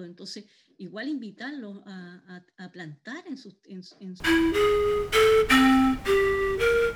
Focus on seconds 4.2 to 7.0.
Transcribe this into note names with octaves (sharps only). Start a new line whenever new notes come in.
E4
G#4
A4
C4
G4
A#4